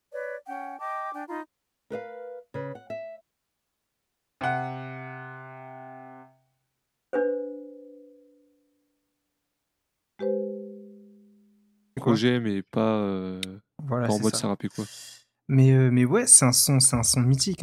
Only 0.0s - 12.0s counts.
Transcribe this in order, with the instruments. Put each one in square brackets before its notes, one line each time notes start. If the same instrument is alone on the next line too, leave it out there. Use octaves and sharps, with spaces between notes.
[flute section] B4 C#5 D5
C#4 F#5 G5
D#5 G5 A5 D6
D4 G5 G#5
D#4 F4 A#5 B5
[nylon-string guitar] A#4 B4 D#5 F5
C#3 B4
F#5
E5
[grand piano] C3 F#5
[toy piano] D4 B4 C5
[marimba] G#3 G4 B4 C5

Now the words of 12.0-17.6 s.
quoi. projet, mais pas, euh, Voilà, pas en c'est mode rappait quoi. Mais, euh, mais ouais, c'est un son, c'est un son mythique.